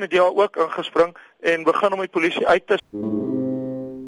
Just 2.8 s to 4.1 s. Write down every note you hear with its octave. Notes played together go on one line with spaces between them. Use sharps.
G#2
A2
G#2
C3